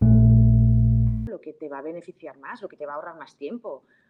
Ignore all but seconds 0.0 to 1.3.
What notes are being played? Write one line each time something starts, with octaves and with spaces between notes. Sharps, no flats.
A#1 A#2 A3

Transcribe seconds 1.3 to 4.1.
Lo que te va a beneficiar más, lo que te va a ahorrar más tiempo.